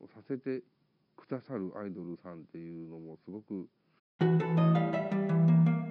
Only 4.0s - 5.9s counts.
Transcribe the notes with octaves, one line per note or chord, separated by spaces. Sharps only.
E3 F#4
E3 A4
A2 D#5
G3 F5
G3 E5
G3
E3
A#3
A#3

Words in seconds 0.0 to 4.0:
させてくださるアイドルさんっていうのもすごく